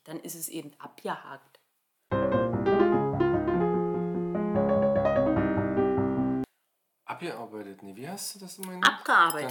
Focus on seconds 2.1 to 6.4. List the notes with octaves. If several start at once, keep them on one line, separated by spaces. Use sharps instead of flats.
C2 C5
C#5
A#2 C5
C2
G4
G#3
F4
C#3 G#4
C#2
F4
C#2 D#4
F4
F3
G#4
F3
F3
F3
G#3
C#2 C#5
C#5
C#2
C#5
C#2 C#5
D#5
C3 C#5
D#4
C2 D#4
C2
C3 G4
C2
C3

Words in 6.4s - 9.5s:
Abgearbeitet. Nee, wie hast du das immer genannt? Abgearbeitet.